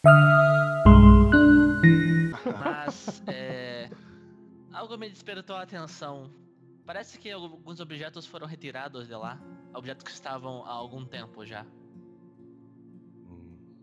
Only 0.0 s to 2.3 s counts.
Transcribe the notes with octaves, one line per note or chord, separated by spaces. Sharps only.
D3 E5 D#6 F6
B1 G2 G#3 C6
D4 F#6
E3 A#6